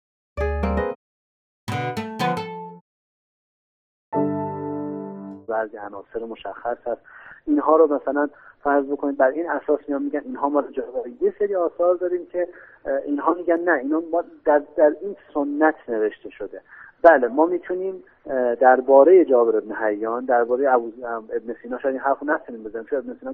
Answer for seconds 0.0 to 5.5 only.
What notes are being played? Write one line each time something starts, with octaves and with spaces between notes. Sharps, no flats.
D2 G#4 D5
G3 A#3 C4
G#4 B4 C5 D#5
B2 D3
A3
D3 F3 B3
A4
G2 D3 A4 E5 A5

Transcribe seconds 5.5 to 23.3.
بعضی عناصر مشخص هست. اینها رو مثلا فرض بکنید بر این اساس میان میگن اینها مال جابر یه سری آثار داریم که اینها میگن نه اینا در, در این سنت نوشته شده. بله ما می‌تونیم درباره جابر ابن حیان درباره ابن سینا شاید این حرفو نتونیم بزنیم چون ابن سینا